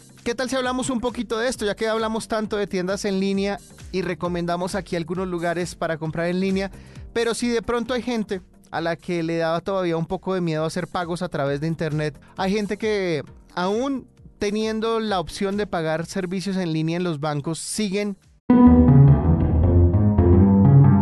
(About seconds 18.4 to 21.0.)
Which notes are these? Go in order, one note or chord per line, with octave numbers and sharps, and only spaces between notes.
B3
D#2
C#3
D2
E2
D#1
F2
G#2
F2
G2
C#3
G2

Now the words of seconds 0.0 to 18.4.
¿Qué tal si hablamos un poquito de esto, ya que hablamos tanto de tiendas en línea y recomendamos aquí algunos lugares para comprar en línea? Pero si de pronto hay gente a la que le daba todavía un poco de miedo hacer pagos a través de internet, hay gente que aún teniendo la opción de pagar servicios en línea en los bancos, siguen